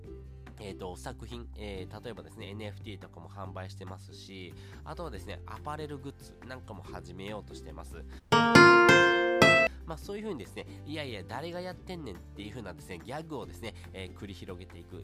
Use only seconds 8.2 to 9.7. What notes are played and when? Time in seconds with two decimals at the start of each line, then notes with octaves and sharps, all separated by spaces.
8.32 A#3
8.55 F4
8.89 C5
9.42 E5